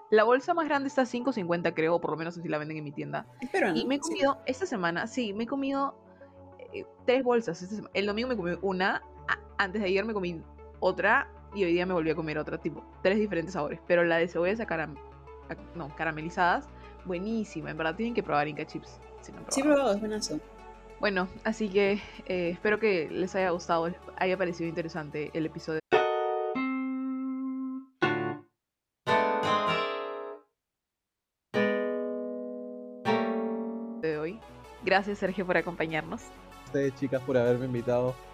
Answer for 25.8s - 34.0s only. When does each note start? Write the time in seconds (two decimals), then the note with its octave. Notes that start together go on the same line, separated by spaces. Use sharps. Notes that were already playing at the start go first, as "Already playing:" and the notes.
25.93 F#4 A4 A#4 D#5 E5 F#5
26.55 C4
28.02 A2 D3 D4 F4 F#4
29.07 G#3 A3 B3 D4
29.43 G#3 C4 G#4
29.67 G#4 A#4 D5 E5
31.54 G#3 B3 D5
33.05 G3 A3 A#3 C#4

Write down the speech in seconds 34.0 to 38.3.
de hoy. Gracias Sergio por acompañarnos. Ustedes, chicas, por haberme invitado.